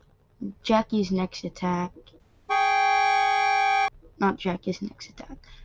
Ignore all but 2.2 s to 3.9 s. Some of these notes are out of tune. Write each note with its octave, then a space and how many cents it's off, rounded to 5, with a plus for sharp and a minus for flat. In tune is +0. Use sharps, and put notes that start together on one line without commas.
G#4 +0 G5 +0 C#6 +15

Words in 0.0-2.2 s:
Jackie's next attack,